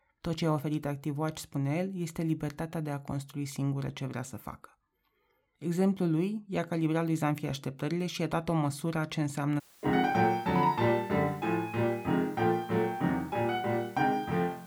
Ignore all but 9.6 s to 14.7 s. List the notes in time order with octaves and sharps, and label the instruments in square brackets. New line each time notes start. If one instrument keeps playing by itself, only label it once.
[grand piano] F2 C3 D#3 G#3
F#5
G5
A#2 F#3 A3 G5
F2 D3 F#3 A5
B5
A#5
A#2 G3 A5
F#2 D3 G3
A2 F3 A3 G#5
A#2 G3
F2 C3 D#3 G#3
A#2 F3 A3 G5
A#2 F#3 A3
E2 C3 D#3 F#3
A#2 G3 G#5
F#5
A#2 G3
C3 D#3 G#3 G5
F2 C3 F3 A3